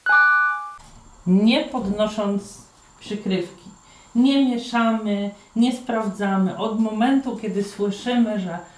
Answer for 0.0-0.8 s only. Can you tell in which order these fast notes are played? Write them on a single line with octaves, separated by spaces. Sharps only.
F#6 G#5 D6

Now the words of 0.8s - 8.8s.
nie podnosząc przykrywki. Nie mieszamy, nie sprawdzamy. Od momentu, kiedy słyszymy, że